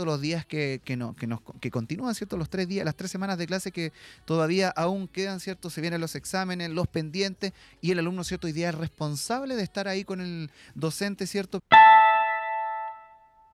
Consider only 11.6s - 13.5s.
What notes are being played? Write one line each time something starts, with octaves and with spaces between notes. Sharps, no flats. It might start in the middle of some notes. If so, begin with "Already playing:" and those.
E5 A5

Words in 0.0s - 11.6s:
Los días que, que, no, que, nos, que continúan, ¿cierto? Los tres días, las tres semanas de clase que todavía aún quedan, ¿cierto? Se vienen los exámenes, los pendientes. Y el alumno, ¿cierto? Hoy día es responsable de estar ahí con el docente, ¿cierto?